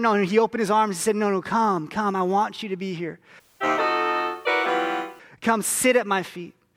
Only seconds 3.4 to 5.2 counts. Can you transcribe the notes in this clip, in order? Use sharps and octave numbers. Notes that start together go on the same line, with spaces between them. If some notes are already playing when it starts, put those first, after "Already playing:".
D#2 C3 C4 G4 E5
F2 D#4 F#4 A4 D#5
E4 F#4 A#4 B4 D5
E3 F#3 G3 B3 F4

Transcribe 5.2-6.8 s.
Come sit at my feet.